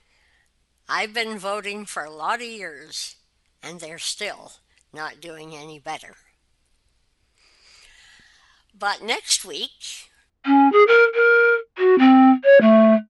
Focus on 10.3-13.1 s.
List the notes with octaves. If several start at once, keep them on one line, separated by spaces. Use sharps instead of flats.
C#4
G#4
A#4
A#4
F#4
C4
C#5
A3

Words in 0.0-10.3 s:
I've been voting for a lot of years, and they're still not doing any better. But next week,